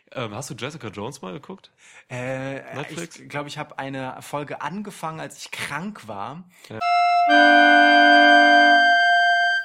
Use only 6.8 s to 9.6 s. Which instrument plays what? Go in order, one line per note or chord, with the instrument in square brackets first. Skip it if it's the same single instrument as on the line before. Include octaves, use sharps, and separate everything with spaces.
[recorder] F5 [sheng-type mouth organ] E6
[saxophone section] B3 D4 [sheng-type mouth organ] G6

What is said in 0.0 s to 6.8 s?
Ähm, hast du Jessica Jones mal geguckt? Äh, Netflix? ich glaube, ich habe eine Folge angefangen, als ich krank war Ja.